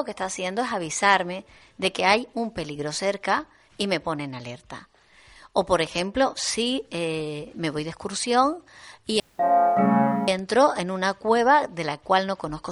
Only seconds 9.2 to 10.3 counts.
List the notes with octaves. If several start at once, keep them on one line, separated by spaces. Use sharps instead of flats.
F3 A3 C#4 F5
C#3 G3 A3